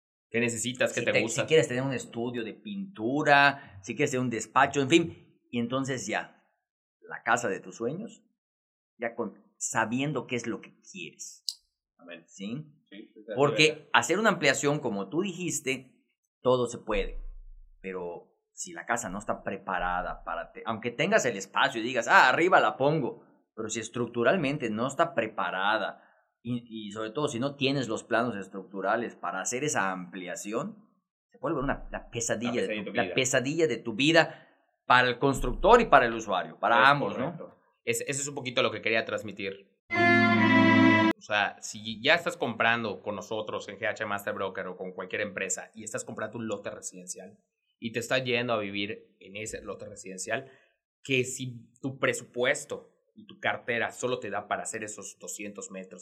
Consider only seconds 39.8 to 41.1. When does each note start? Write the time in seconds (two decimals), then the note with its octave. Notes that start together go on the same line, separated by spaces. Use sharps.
39.93 A2 G3 C4 F4
40.39 E4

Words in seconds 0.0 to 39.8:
¿Qué necesitas? ¿Qué te, gusta? Si quieres tener un estudio de pintura, si quieres tener un despacho, en fin. Y entonces ya, la casa de tus sueños, ya con, sabiendo qué es lo que quieres. ¿Sí? sí Porque hacer una ampliación, como tú dijiste, todo se puede. Pero si la casa no está preparada para, aunque tengas el espacio y digas, ah, arriba la pongo, pero si estructuralmente no está preparada y, sobre todo si no tienes los planos estructurales para hacer esa ampliación, se vuelve una, la, pesadilla, de tu, la pesadilla de tu vida para el constructor y para el usuario, para ambos, ¿no? Es, eso es un poquito lo que quería transmitir.